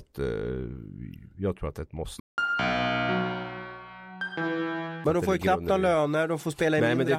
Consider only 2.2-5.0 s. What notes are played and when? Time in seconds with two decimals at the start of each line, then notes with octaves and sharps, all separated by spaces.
2.38 F6
2.59 B1
3.09 F#3
4.21 G6
4.37 E3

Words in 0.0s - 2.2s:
att eh, jag tror att det är ett måste.